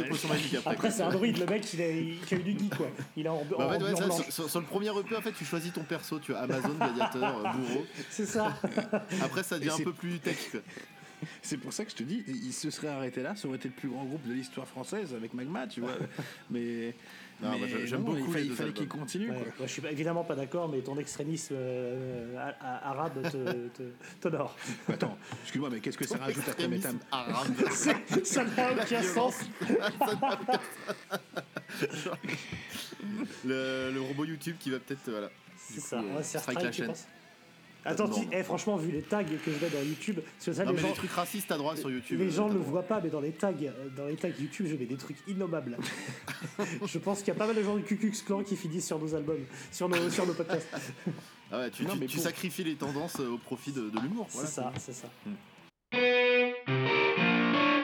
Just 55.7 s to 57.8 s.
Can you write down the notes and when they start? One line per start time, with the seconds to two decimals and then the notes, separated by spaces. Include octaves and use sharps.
55.93 B3 B4
56.68 C3
56.86 G4 A#4
57.17 F3 A#3
57.53 D4 C#5